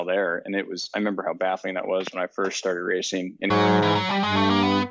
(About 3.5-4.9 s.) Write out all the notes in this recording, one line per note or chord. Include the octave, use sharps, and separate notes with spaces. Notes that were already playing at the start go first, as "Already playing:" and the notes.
Already playing: G#2 F#3
E3
F#3
G3
G2 G#3
A3
A#3
B3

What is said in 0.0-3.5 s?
there. And it was I remember how baffling that was when I first started racing in